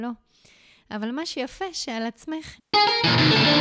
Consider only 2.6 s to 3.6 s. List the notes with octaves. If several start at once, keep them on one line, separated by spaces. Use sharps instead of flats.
G#4
A#4
A#2 E3
C3 D#3
C#3 A3
D#2 D4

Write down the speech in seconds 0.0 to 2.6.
לא. אבל מה שיפה, שעל עצמך